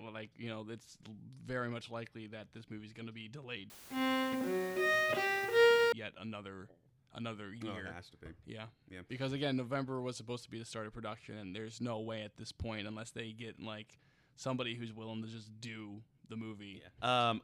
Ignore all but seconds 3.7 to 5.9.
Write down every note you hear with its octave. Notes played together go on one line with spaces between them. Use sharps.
C4
F#3
D#5
G4
A#4